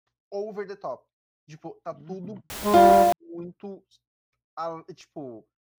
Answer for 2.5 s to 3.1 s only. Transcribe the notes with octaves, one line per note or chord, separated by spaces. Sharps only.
G#3
G3 F4
F4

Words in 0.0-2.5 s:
over the top. Tipo, tá tudo Uhum.